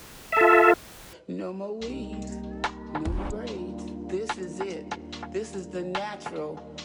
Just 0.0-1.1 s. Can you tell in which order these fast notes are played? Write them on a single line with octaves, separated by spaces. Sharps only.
E5 A4 F4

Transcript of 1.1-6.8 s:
No more weaves, no more braids. This is it. This is the natural.